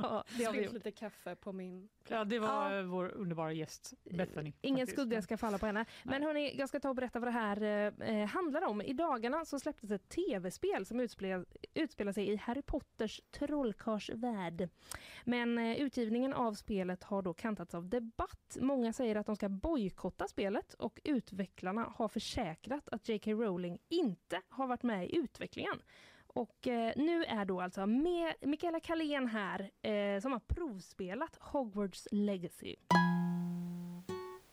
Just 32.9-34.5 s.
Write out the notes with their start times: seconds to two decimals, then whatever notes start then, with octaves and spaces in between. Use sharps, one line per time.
32.91 F3 G#5 B5
34.09 F#4 A5